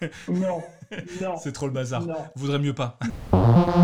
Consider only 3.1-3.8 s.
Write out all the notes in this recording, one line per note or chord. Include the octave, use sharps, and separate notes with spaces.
F#2
A#2
F3
F3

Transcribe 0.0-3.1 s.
Non, non. c'est trop le bazar. Voudrait mieux pas.